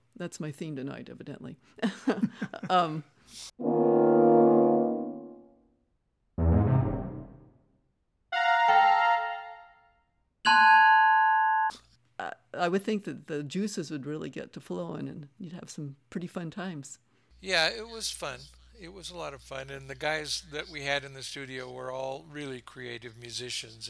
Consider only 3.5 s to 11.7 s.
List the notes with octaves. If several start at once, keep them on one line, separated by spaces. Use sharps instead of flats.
D#3 A#3 B3 C#4 F4
E2
G#2
C3
D#1
F5 F#5 A#5
A4 G5
A5 C6 F#6 G#6 F7 F#7